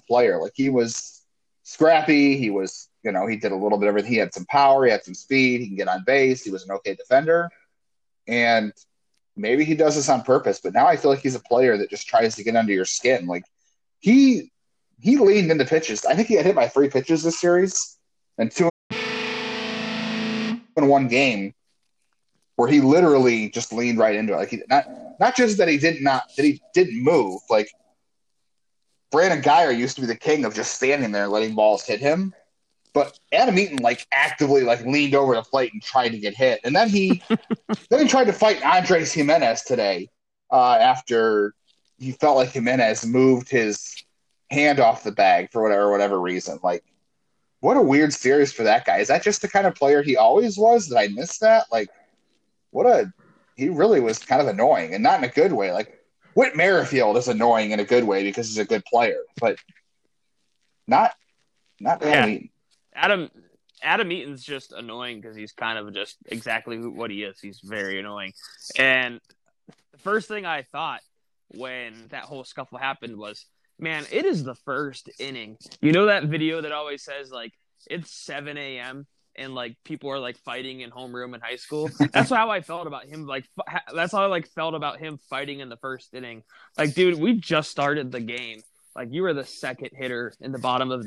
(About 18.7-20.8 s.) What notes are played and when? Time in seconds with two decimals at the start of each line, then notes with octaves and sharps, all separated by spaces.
18.91 A3 B3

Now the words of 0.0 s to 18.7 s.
player. Like he was scrappy. He was, you know, he did a little bit of everything. He had some power. He had some speed. He can get on base. He was an okay defender. And maybe he does this on purpose. But now I feel like he's a player that just tries to get under your skin. Like he he leaned into pitches. I think he had hit by three pitches this series and two